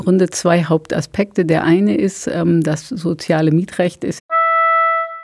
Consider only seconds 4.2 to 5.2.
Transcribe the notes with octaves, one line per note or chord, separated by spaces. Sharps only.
E5